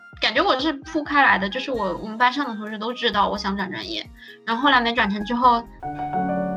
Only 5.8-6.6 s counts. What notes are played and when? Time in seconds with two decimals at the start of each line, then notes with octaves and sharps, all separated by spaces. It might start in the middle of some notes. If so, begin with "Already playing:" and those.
5.83 D3 F#5
5.99 F#5
6.13 F#3 A3 C#4 F#5
6.29 D5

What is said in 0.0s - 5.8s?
感觉我是铺开来的，就是我我们班上的同学都知道我想转专业，然后后来没转成之后。